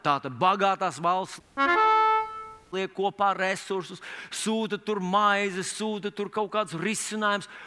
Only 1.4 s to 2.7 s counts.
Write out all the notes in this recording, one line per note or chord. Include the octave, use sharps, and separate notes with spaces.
C#4
F4
A4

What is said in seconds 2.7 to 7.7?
liek kopā resursus, sūta tur maizi, sūta tur kaut kādus risinājumus